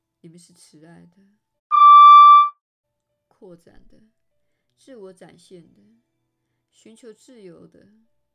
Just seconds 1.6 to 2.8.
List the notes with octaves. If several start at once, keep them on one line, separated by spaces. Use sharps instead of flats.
D6